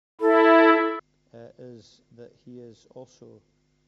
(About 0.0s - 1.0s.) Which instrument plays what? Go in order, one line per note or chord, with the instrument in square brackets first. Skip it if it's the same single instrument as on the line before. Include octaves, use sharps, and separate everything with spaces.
[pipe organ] E4 [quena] A4